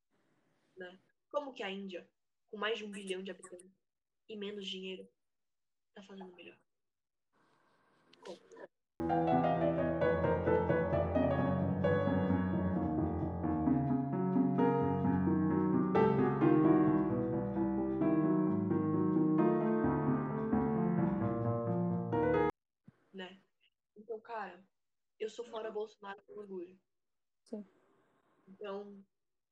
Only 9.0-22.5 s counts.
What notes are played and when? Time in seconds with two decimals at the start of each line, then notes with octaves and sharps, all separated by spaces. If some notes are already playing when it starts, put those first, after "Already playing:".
Already playing: E2
9.09 E3 F5 G5
9.27 E5 F#5
9.32 C3
9.44 D#5 F5
9.56 E2
9.61 D5 E5
9.78 E2 C#5 D#5
10.01 F1 B4 C#5
10.24 F1 A#4 C5
10.46 F1 A4 B4
10.69 F1 B4 C#5
10.92 F1 D5 E5
11.15 C#3 D#5
11.22 D5
11.30 C#5 D#5
11.38 F#2
11.62 G1
11.83 G1 B4 C#5
12.07 F#2
12.30 F#2
12.53 F1
12.76 D#2
12.98 F1
13.22 F1
13.43 D#2
13.67 C#3
13.90 C#3
14.13 F#3
14.36 C#3
14.58 C#3 G#4 A#4
14.81 F#2
15.04 F#2
15.27 D#3
15.50 F#3
15.73 C3
15.95 C#2 G4 A4
16.18 C3 F#4 G#4
16.41 D#3 F4 G4
16.63 C2 E4 F#4
16.87 C2
17.10 B2
17.33 C2
17.55 C2
17.78 G3
18.01 D#3 E4
18.23 F#3
18.47 G#2
18.70 D#3
18.93 F#3
19.16 D#3
19.38 A3 D#4 F4
19.61 A3
19.84 D2
20.07 C3
20.30 A3
20.52 D2
20.76 F3
20.98 C2
21.21 A#2
21.45 A#2
21.67 F3
21.90 A#2
22.12 D#2 A#4
22.23 B4
22.34 G#4 A#4